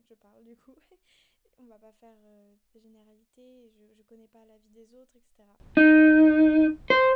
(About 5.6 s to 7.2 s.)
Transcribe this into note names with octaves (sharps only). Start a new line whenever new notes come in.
D#4
C5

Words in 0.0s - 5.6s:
que je parle du coup. On va pas faire euh, des généralités, je, je connais pas la vie des autres, etc.